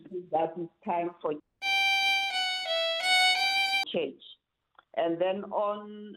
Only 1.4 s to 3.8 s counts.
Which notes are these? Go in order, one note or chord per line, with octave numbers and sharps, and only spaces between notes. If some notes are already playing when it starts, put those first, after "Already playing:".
G5
F#5
E5
F#5
G5